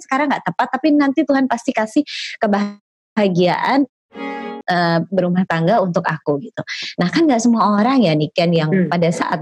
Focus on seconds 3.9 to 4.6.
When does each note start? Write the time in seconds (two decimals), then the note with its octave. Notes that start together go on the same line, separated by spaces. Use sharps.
4.13 G3 A#3 C#4 G#4